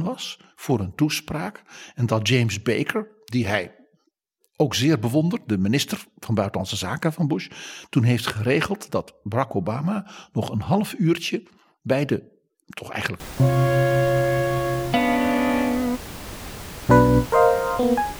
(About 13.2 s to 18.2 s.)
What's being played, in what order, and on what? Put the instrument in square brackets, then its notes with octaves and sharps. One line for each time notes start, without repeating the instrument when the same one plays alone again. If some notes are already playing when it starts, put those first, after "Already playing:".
[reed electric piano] C3 [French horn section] F4 C#5
[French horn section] G#3 C#4 D4 [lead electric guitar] B3 [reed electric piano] F5
[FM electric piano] B1 B2 D4 B4
A#4 C5 D#5 F5
A#3 B3
G#5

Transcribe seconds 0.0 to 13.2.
was voor een toespraak. En dat James Baker, die hij ook zeer bewonderd, de minister van Buitenlandse Zaken van Bush, toen heeft geregeld dat Barack Obama nog een half uurtje bij de toch eigenlijk